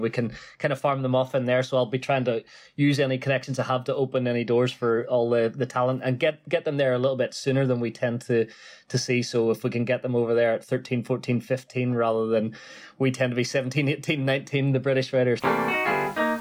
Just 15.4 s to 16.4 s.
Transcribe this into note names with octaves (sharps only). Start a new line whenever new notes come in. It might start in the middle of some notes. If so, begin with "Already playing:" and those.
C3 E3 G3 A3 A#3 D4
D#4 F#4
D3 G3 B3 E4 F4 G#4
A#3 D#4